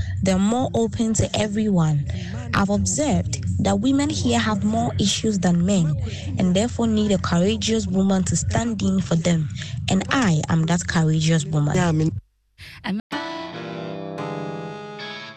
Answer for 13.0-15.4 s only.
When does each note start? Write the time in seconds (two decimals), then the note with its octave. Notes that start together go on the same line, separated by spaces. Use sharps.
13.12 F2 D4 E4 F#5 B5
13.53 G2 A#2 E3
14.18 D3 G#3
15.00 E4 C#5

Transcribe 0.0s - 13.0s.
they're more open to everyone. I've observed that women here have more issues than men and therefore need a courageous woman to stand in for them. And I am that courageous woman. And